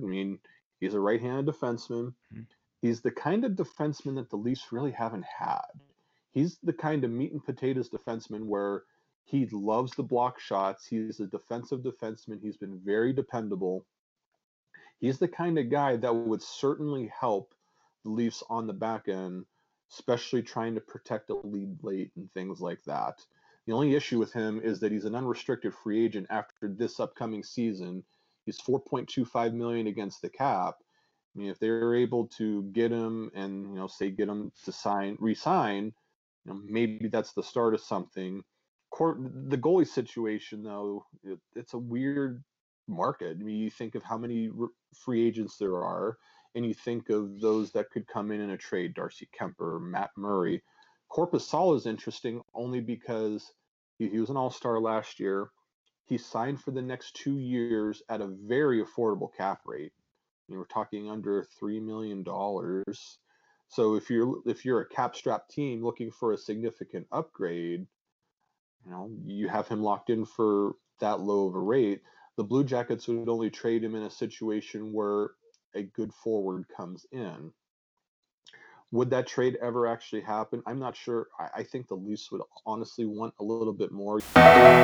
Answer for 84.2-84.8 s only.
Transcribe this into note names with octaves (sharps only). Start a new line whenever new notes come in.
E2 D#5
E5
B2 D#5
E5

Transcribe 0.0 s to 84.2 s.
I mean, he's a right-handed defenseman. Mm-hmm. He's the kind of defenseman that the Leafs really haven't had. He's the kind of meat and potatoes defenseman where He loves the block shots. He's a defensive defenseman. He's been very dependable. He's the kind of guy that would certainly help the Leafs on the back end, especially trying to protect a lead late and things like that. The only issue with him is that he's an unrestricted free agent after this upcoming season. He's 4.25 million against the cap. I mean, if they're able to get him and you know, say get him to sign, resign, you know, maybe that's the start of something. Court, the goalie situation, though, it, it's a weird market. I mean, you think of how many free agents there are, and you think of those that could come in in a trade: Darcy Kuemper, Matt Murray. Korpisalo is interesting only because he, he was an All Star last year. He signed for the next two years at a very affordable cap rate. You know, we're talking under three million dollars. So if you're if you're a cap strap team looking for a significant upgrade, you know, you have him locked in for that low of a rate. The Blue Jackets would only trade him in a situation where a good forward comes in. Would that trade ever actually happen? I'm not sure. I, I, think the Leafs would honestly want a little bit more.